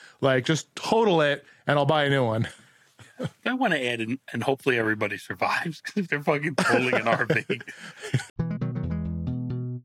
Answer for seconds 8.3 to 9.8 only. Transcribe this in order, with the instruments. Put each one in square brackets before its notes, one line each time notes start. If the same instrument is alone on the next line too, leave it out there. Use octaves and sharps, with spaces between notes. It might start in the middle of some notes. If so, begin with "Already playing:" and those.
[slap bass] B2 E3
G#3
B2 D#3 F#3
D#3 F#3
E2
E3 G#3
E2
B2
B2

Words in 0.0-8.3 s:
Like, just total it and I'll buy a new one. I want to add, in, and hopefully everybody survives because they're fucking pulling an RV.